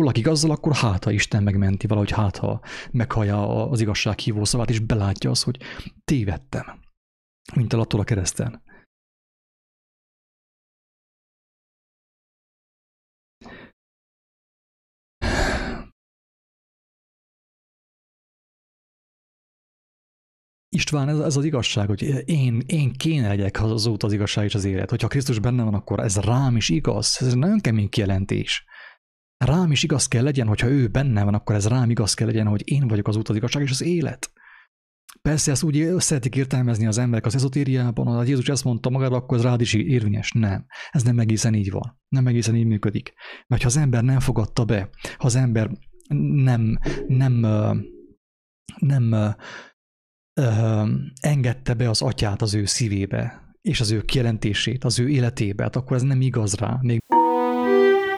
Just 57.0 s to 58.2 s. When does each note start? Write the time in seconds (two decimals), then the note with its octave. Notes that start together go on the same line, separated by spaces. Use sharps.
57.12 B3 E4
57.65 G4